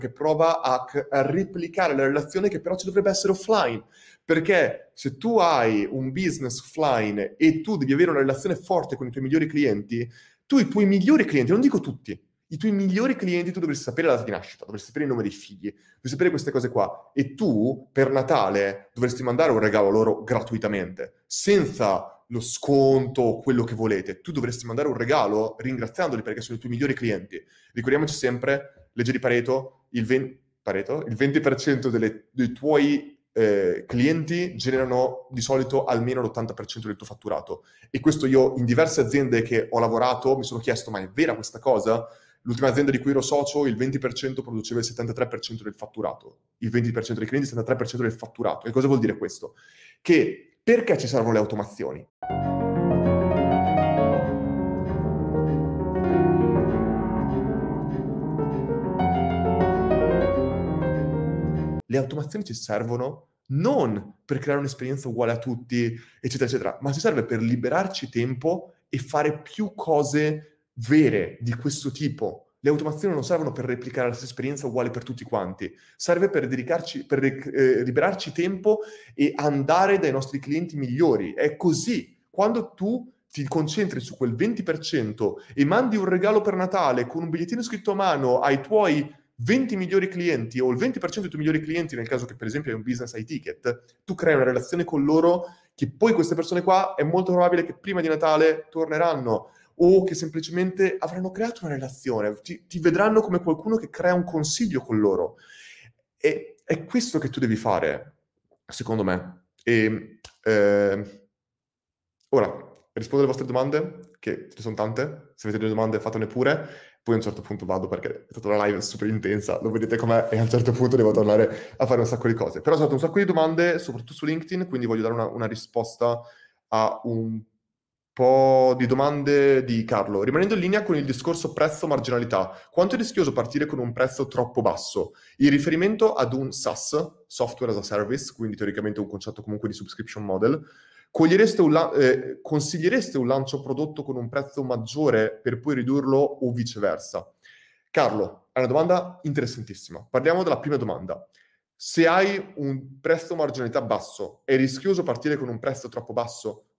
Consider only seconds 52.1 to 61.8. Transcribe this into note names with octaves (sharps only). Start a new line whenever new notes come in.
F#5
F#1 F5
F#2
A#3
F3
F1 D#5
F2 C#5
F#3 C#5
D#5
C#3 F5
F#2 F#5
D#3 F#5
D#5
F#2 F5
A3 C#5
C#2 C5
C#3
C#2
F#3
F1
D#2
A3
D#3
D#2 A#4
C#3
D#2
F#3
F#2 F#4
F4
D#3 F#4
F#2
A#3
A1
A2
A3
F#3
C#2
C3
A3
D#3
C#2
C3
A3
D#3
C#2 A4
C3
A#3 A#4
F#3
F2 F#5
C3 F5
F2 F5
F#3 A4
A1 F#4
A2
A1 D#5
A#4
F3 C5
F2 C#5
C3
F2
D#3
D#2 C5
C#3
A#3
F3
D#2
D#3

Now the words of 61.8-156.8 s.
Le automazioni ci servono non per creare un'esperienza uguale a tutti, eccetera, eccetera, ma ci serve per liberarci tempo e fare più cose vere di questo tipo le automazioni non servono per replicare la stessa esperienza uguale per tutti quanti, serve per, per eh, liberarci tempo e andare dai nostri clienti migliori. È così. Quando tu ti concentri su quel 20% e mandi un regalo per Natale con un bigliettino scritto a mano ai tuoi 20 migliori clienti o il 20% dei tuoi migliori clienti, nel caso che per esempio hai un business ai ticket, tu crei una relazione con loro che poi queste persone qua è molto probabile che prima di Natale torneranno o che semplicemente avranno creato una relazione, ti, ti vedranno come qualcuno che crea un consiglio con loro. E è questo che tu devi fare, secondo me. E, eh, ora, rispondo alle vostre domande, che ce ne sono tante. Se avete delle domande fatene pure. Poi a un certo punto vado perché è stata una live super intensa, lo vedete com'è, e a un certo punto devo tornare a fare un sacco di cose. Però sono state un sacco di domande, soprattutto su LinkedIn, quindi voglio dare una, una risposta a un po' di domande di Carlo. Rimanendo in linea con il discorso prezzo-marginalità, quanto è rischioso partire con un prezzo troppo basso? In riferimento ad un SaaS, Software as a Service, quindi teoricamente un concetto comunque di subscription model, un eh, consigliereste un lancio prodotto con un prezzo maggiore per poi ridurlo o viceversa? Carlo, è una domanda interessantissima. Parliamo della prima domanda. Se hai un prezzo marginalità basso, è rischioso partire con un prezzo troppo basso?